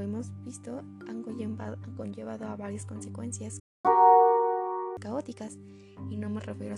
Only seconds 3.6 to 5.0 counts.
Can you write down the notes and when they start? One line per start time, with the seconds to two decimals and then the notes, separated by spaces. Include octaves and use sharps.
3.85 F#4 G4 A#4